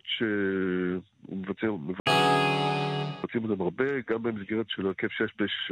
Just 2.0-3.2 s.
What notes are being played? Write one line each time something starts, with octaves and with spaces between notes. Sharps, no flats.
D3 E3 F#3 C#4 G#4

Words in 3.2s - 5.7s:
אותן הרבה, גם במסגרת של הרכב שש-בש